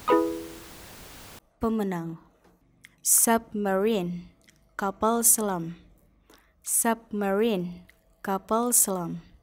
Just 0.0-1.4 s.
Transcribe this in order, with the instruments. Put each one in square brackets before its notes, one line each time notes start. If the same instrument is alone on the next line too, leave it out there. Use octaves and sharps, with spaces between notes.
[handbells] E4 G#4 B4 B5 D#6